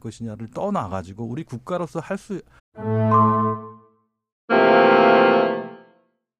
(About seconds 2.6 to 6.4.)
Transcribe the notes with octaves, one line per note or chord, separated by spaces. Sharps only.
A2 A3
C6 D6
C3 E3 F3 A3 A#3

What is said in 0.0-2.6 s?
것이냐를 떠나 가지고 우리 국가로서 할 수